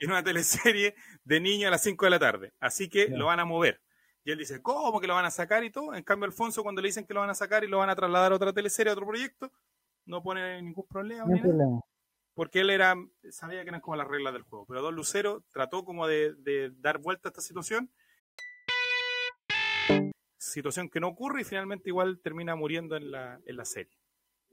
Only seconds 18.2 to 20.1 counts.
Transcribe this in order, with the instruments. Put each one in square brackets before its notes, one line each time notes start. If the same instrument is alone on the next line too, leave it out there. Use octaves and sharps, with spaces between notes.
[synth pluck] B6
[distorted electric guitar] B4
G#4 A5
[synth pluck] D3 G3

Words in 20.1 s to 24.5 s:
situación que no ocurre y finalmente igual termina muriendo en la, en la serie.